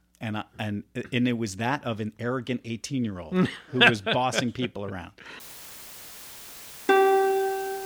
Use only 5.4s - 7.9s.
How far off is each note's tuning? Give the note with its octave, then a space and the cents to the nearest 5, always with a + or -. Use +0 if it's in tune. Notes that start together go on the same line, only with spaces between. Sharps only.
G4 -20